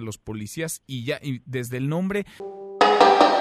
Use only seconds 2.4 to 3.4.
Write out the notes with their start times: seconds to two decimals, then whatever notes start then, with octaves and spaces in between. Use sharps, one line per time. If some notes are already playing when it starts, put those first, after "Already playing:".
Already playing: G3
2.81 G#3 G#4
3.01 G3 G4
3.21 G3 G4